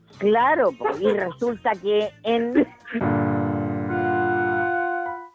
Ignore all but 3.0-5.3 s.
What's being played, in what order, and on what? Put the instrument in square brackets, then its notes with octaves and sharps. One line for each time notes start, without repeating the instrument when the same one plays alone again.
[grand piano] G2 A#2 D3
[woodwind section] F4 F#5
[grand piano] B5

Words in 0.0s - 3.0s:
Claro, y resulta que en